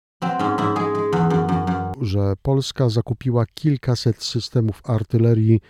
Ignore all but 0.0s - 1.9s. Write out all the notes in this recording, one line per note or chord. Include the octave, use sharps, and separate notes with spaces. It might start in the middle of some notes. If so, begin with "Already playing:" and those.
F#3 C4
G#2 C#4
G#2 E4
G#3 G#4
G#3
E2
F#2
F#2
F#2